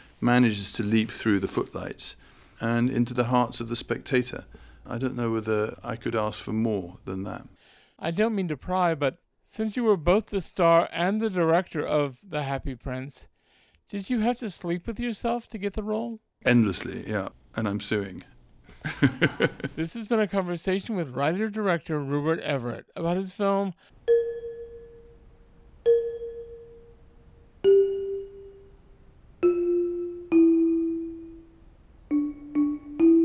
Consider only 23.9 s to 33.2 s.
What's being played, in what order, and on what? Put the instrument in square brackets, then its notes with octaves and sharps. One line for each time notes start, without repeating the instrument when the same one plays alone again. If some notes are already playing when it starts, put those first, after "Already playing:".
[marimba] A#4
A#4
G4
F4
E4
D4
D4
E4